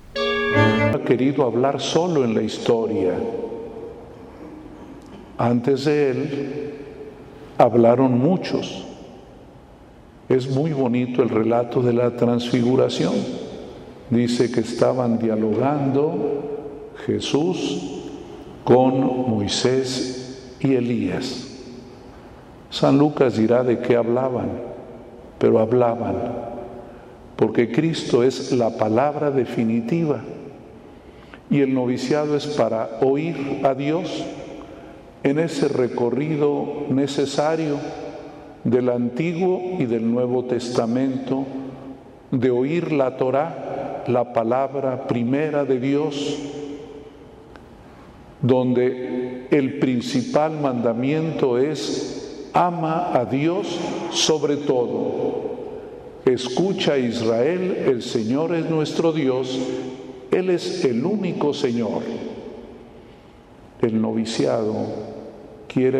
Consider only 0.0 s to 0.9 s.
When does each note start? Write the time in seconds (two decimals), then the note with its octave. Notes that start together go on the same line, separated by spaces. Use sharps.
0.16 A#3 G#4 C#5 D6
0.54 A2 D4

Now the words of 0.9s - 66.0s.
ha querido hablar solo en la historia antes de él hablaron muchos Es muy bonito el relato de la transfiguración. Dice que estaban dialogando Jesús con Moisés y Elías. San Lucas dirá de qué hablaban, pero hablaban, porque Cristo es la palabra definitiva y el noviciado es para oír a Dios en ese recorrido necesario del Antiguo y del Nuevo Testamento, de oír la Torá, la palabra primera de Dios, donde el principal mandamiento es ama a Dios sobre todo. Escucha Israel, el Señor es nuestro Dios, Él es el único Señor. El noviciado quiere